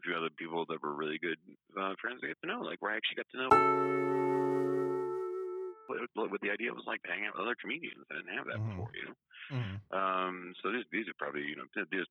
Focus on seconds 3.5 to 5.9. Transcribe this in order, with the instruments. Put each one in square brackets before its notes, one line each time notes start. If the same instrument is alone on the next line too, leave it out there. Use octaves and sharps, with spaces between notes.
[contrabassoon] C#3 [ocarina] F#4 [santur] A4 [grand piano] E6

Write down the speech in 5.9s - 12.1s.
what, what the idea was like to hang out with other comedians. I didn't have that Mhm. before, you know. Mhm. Um, so these these are probably you know these